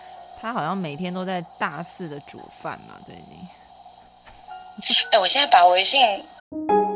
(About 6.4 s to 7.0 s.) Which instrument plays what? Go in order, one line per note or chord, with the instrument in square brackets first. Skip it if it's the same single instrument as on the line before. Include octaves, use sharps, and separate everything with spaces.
[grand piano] D#4
G3 G#4 G#5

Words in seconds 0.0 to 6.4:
他好像每天都在大肆的煮饭嘛，最近。哎，我现在把微信